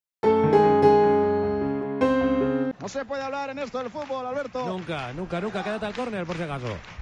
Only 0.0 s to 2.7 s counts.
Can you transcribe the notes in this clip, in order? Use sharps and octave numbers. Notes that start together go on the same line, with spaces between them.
F#2 A3 A4
D#3
G#3 G#4
F#2
D#3 G#3 G#4
F#2
F#2
C#2
C#3
C#3
C#2 C4 C5
C#2
C#3